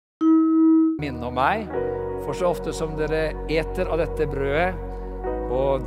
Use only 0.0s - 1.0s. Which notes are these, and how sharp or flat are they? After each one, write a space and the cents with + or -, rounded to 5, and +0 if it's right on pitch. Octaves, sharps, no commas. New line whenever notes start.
E4 -45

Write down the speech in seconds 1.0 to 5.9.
minne om meg. For så ofte som dere eter av dette brødet og